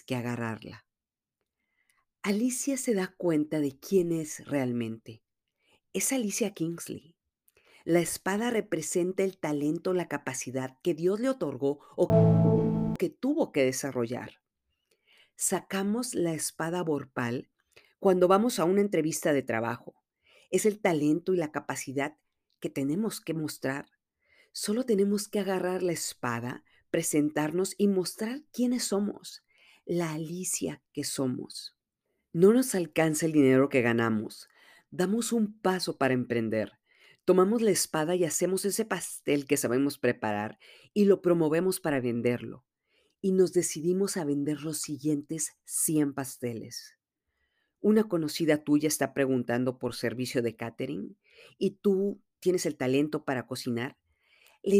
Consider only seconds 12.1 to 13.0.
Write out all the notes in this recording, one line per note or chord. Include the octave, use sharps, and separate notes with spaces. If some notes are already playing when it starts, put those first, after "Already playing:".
Already playing: A2 E3 A3
A3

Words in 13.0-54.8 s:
que tuvo que desarrollar. Sacamos la espada borpal cuando vamos a una entrevista de trabajo. Es el talento y la capacidad que tenemos que mostrar. Solo tenemos que agarrar la espada, presentarnos y mostrar quiénes somos. la Alicia que somos. No nos alcanza el dinero que ganamos. Damos un paso para emprender. Tomamos la espada y hacemos ese pastel que sabemos preparar y lo promovemos para venderlo. Y nos decidimos a vender los siguientes 100 pasteles. Una conocida tuya está preguntando por servicio de catering y tú tienes el talento para cocinar. Le